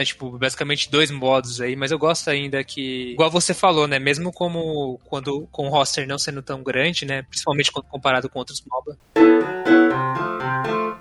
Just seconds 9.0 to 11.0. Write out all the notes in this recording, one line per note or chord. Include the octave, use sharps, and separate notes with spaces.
B3 E4 A4 C#5
F#3
B3 E4 A4 C#5
C3
F3 A3
C3
F3 A3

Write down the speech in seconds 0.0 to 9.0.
Tipo, basicamente dois modos aí, mas eu gosto ainda que. Igual você falou, né? Mesmo como quando com o roster não sendo tão grande, né? Principalmente comparado com outros MOBA.